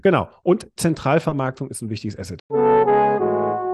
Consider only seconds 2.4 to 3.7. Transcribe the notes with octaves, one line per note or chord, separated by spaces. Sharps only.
C#3 F#3 B3 A4
C#3 G#3 B3 G#4
A2 E3 G#3 F#4